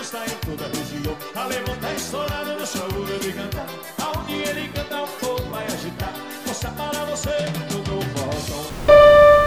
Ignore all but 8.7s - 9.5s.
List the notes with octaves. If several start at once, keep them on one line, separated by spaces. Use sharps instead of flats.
D5